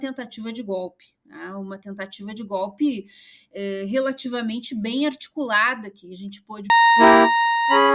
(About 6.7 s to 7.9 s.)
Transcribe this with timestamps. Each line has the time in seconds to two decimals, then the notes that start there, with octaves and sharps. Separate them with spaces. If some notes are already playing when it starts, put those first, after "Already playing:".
Already playing: A#5
6.99 A#3 E4 G4
7.70 C#4 G#4 B5